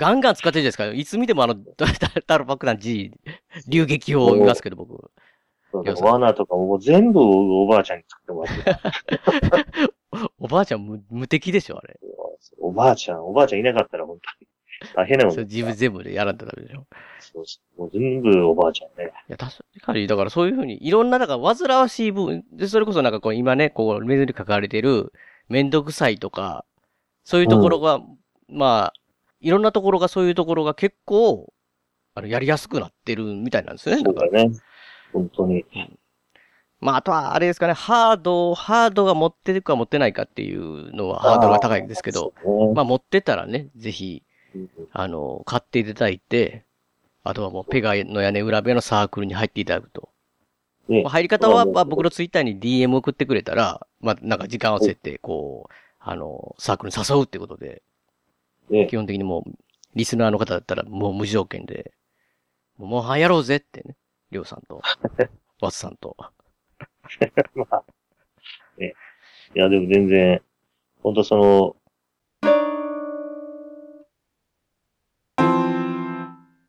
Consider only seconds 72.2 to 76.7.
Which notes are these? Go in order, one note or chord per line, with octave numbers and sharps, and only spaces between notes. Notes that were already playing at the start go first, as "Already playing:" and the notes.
D4 D#4 C#5 D5
E3 F3 C4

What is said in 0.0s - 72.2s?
ガンガン使ってるじゃないですか？いつ見てもあの、タ タル爆弾 G、流撃を見ますけど、僕。そういやワナとかも全部おばあちゃんに作ってもらって。おばあちゃん無無敵でしょ、あれ。おばあちゃん、おばあちゃんいなかったら本当に大変なもんそれ自分全部でやらんとダメでしょ。そうそうもう全部おばあちゃんね。いや、確かに、だからそういうふうに、いろんな、だから煩わしい部分、で、それこそなんかこう、今ね、こう、メールに書かれてる、めんどくさいとか、そういうところが、まあ、いろんなところが、そういうところが結構、あの、やりやすくなってるみたいなんですよね。そうだね。本当に。まあ、あとは、あれですかね、ハード、ハードが持ってるか持ってないかっていうのは、ハードルが高いんですけど、そうねまあ、持ってたらね、ぜひ、うんあの、買っていただいて、あとはもうペガの屋根裏部屋のサークルに入っていただくと。ねまあ入り方は、まあ、僕のツイッターに DM 送ってくれたら、まあ、なんか時間合わせて、こう、あの、サークルに誘うってことで、ね基本的にもう、リスナーの方だったらもう無条件で、もう、はやろうぜってね、りょうさんと、ワツさんと。まあ、ね。いや、でも全然、本当その、